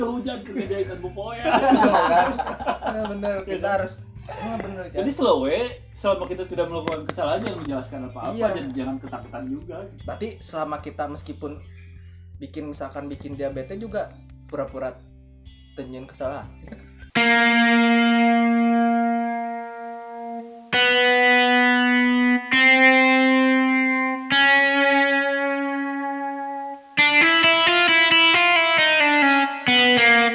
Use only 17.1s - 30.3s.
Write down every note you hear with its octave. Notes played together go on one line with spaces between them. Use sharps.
A#3
B3
C4
C#4
D4
E4
E4
F4
E4
E4
F4
E4
D#4
D4
C#4
B3
A#3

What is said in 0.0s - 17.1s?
Hujan kerja ikan bupoya. kan? Bener. Kita harus nah, bener Jadi slow we, selama kita tidak melakukan kesalahan jangan menjelaskan apa-apa Iya. dan jangan ketakutan juga. berarti selama kita meskipun bikin misalkan bikin diabetes juga pura-pura tenyin kesalahan